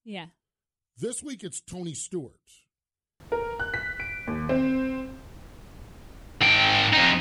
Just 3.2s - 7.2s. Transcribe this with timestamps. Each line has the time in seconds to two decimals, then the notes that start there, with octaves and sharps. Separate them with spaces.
3.32 A#4
3.60 F#6
3.74 B6
4.00 D7
4.27 D#2
4.49 C4
6.41 G#2 G5
6.93 F2 D#4